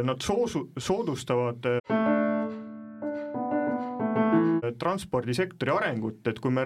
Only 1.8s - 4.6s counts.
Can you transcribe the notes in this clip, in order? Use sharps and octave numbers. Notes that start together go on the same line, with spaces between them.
A3
D4
D4
B3
D4
B3
A3
A3
E3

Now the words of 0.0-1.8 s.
nad soosu-, soodustavad